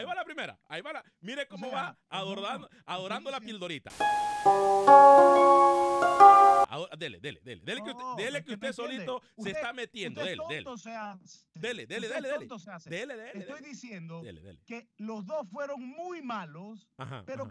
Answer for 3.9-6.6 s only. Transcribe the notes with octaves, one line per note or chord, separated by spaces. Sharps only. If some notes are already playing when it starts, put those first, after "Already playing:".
G#5
G3
C#4
F4
C#6
F5
G4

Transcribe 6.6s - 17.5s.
Ado- Dele, dele, dele. Dele que usted, dele que usted solito se está metiendo. usted Dele, dele. tonto se hace. Dele, dele, dele, dele. tonto se hace. Dele, dele, Estoy diciendo Dele, dele. que los dos fueron muy malos, Ajá, pero ajá.